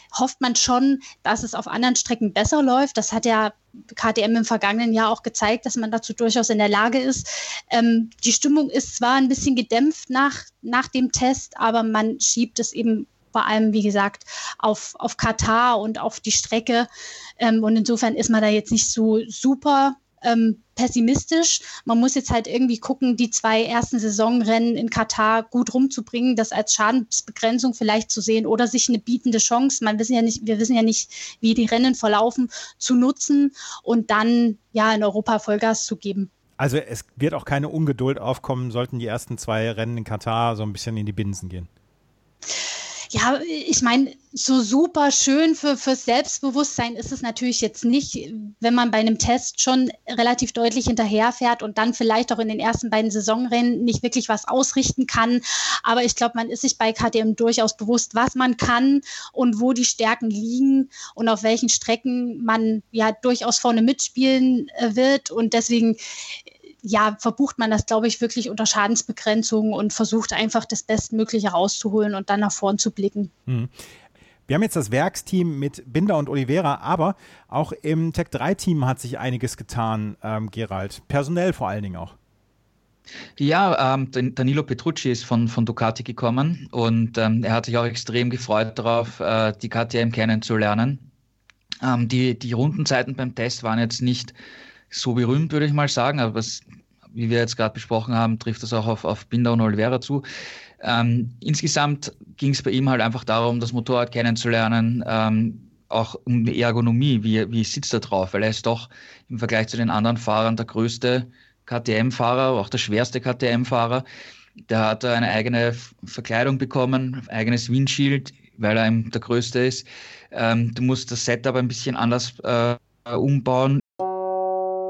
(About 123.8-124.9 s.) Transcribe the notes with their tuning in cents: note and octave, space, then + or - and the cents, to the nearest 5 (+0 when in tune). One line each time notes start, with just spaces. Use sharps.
F#3 +25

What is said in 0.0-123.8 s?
hofft man schon, dass es auf anderen Strecken besser läuft. Das hat ja KTM im vergangenen Jahr auch gezeigt, dass man dazu durchaus in der Lage ist. Ähm, die Stimmung ist zwar ein bisschen gedämpft nach, nach dem Test, aber man schiebt es eben vor allem, wie gesagt, auf, auf Katar und auf die Strecke. Ähm, und insofern ist man da jetzt nicht so super ähm, pessimistisch. Man muss jetzt halt irgendwie gucken, die zwei ersten Saisonrennen in Katar gut rumzubringen, das als Schadensbegrenzung vielleicht zu sehen oder sich eine bietende Chance, man wissen ja nicht, wir wissen ja nicht, wie die Rennen verlaufen, zu nutzen und dann ja in Europa Vollgas zu geben. Also es wird auch keine Ungeduld aufkommen, sollten die ersten zwei Rennen in Katar so ein bisschen in die Binsen gehen ja, ich meine, so super schön für, fürs Selbstbewusstsein ist es natürlich jetzt nicht, wenn man bei einem Test schon relativ deutlich hinterherfährt und dann vielleicht auch in den ersten beiden Saisonrennen nicht wirklich was ausrichten kann. Aber ich glaube, man ist sich bei KTM durchaus bewusst, was man kann und wo die Stärken liegen und auf welchen Strecken man ja durchaus vorne mitspielen äh, wird. Und deswegen ja, verbucht man das, glaube ich, wirklich unter Schadensbegrenzung und versucht einfach das Bestmögliche rauszuholen und dann nach vorn zu blicken. Mhm. Wir haben jetzt das Werksteam mit Binder und Oliveira, aber auch im Tech 3-Team hat sich einiges getan, ähm, Gerald. Personell vor allen Dingen auch. Ja, ähm, Danilo Petrucci ist von, von Ducati gekommen und ähm, er hat sich auch extrem gefreut darauf, äh, die KTM kennenzulernen. Ähm, die, die Rundenzeiten beim Test waren jetzt nicht so berühmt, würde ich mal sagen, aber was, wie wir jetzt gerade besprochen haben, trifft das auch auf, auf Binder und Oliveira zu. Ähm, insgesamt ging es bei ihm halt einfach darum, das Motorrad kennenzulernen, ähm, auch um die Ergonomie, wie, wie sitzt er drauf, weil er ist doch im Vergleich zu den anderen Fahrern der größte KTM-Fahrer, auch der schwerste KTM-Fahrer. Der hat eine eigene Verkleidung bekommen, eigenes Windschild, weil er der größte ist. Ähm, du musst das Setup ein bisschen anders äh, umbauen,